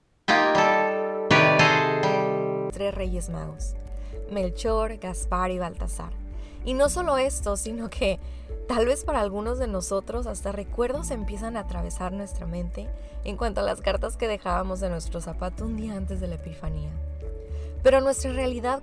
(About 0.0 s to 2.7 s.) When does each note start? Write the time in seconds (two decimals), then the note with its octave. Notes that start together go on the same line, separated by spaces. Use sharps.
0.28 A#3 D#4 F4 G4
0.55 G3 A4
1.30 C3 D#3 G4 B4 C#5 D5
1.59 G#4 A4 C5 D#5 F5
2.03 G3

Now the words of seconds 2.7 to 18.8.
tres reyes magos, Melchor, Gaspar y Baltasar. Y no solo esto, sino que tal vez para algunos de nosotros hasta recuerdos empiezan a atravesar nuestra mente en cuanto a las cartas que dejábamos de nuestro zapato un día antes de la Epifanía. Pero nuestra realidad